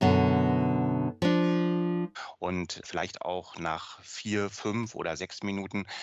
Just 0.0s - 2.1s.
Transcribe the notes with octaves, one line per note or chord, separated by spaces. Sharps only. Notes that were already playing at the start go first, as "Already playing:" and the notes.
F#2 B2 D3
F3 D4